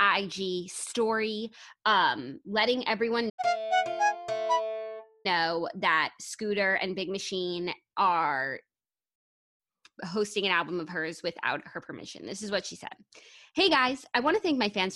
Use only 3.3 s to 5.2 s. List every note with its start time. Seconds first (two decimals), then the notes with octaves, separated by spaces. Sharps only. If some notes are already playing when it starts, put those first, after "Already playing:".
3.39 F#5
3.44 A3 F5
3.71 F#5
3.86 F4
4.00 G#5
4.28 A3
4.49 B5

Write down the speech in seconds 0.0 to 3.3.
IG story, um, letting everyone